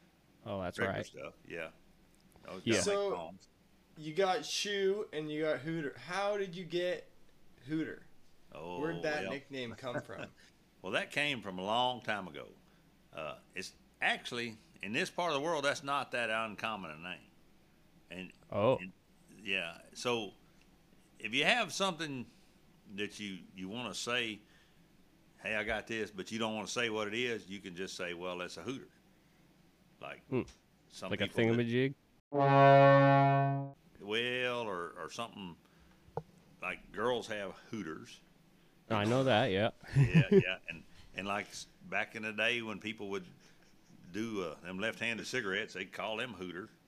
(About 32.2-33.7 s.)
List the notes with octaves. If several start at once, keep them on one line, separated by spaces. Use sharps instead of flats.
C#3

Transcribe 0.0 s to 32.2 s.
Oh, that's right. stuff. Yeah. Oh, Yeah. yeah. So- You got Shoe and you got Hooter. How did you get Hooter? Oh, Where'd that well. nickname come from? Well, that came from a long time ago. Uh, it's actually in this part of the world that's not that uncommon a name, and Oh, yeah. So if you have something that you you want to say, hey, I got this, but you don't want to say what it is, you can just say, well, that's a hooter. Like Hmm. some Like a people that- thingamajig.